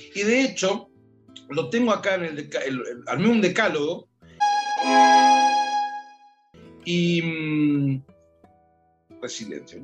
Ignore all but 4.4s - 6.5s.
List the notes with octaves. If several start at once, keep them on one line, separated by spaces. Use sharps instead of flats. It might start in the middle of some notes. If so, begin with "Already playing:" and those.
Already playing: G#5
C4 E4 G#4 G#5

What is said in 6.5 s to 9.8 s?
y... mm, resiliencia.